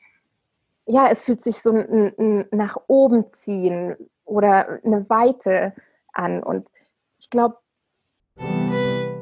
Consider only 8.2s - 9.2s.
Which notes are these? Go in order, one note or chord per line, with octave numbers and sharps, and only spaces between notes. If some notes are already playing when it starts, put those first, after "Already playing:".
C3 E3 G3 B3 A4
B4